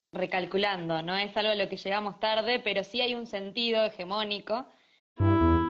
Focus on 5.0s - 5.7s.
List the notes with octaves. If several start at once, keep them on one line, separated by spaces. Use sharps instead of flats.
G2 E4
E2